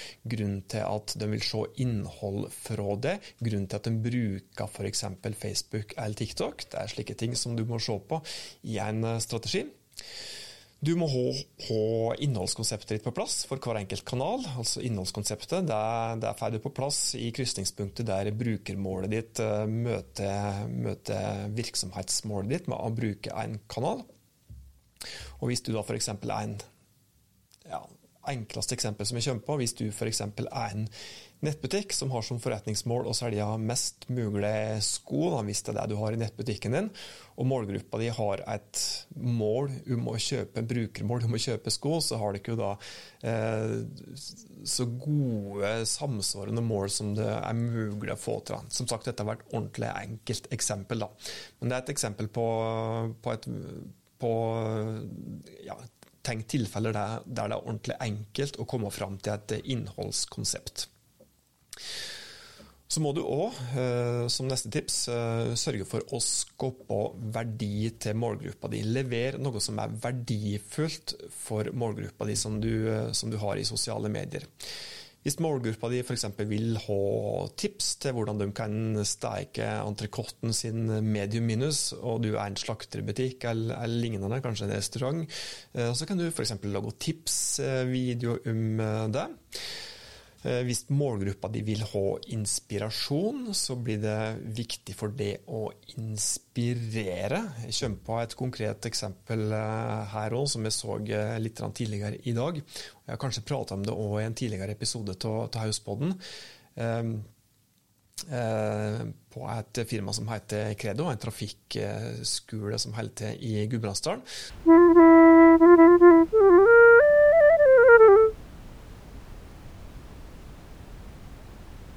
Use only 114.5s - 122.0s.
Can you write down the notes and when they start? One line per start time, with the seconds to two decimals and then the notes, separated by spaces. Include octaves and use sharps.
114.66 E4
114.77 F4
114.88 E4
114.94 F4
114.99 E4
115.59 E4
115.66 F4
115.77 E4
115.87 F4
116.00 F4
116.11 E4
116.32 A4
116.40 G4
116.50 F4
116.58 G4
116.66 A#4
117.00 D5
117.32 E5
117.40 D5
117.50 E5
117.58 D5
117.65 C5
117.77 A#4
117.83 C5
117.88 A#4
117.99 A4
118.08 G4
118.16 A4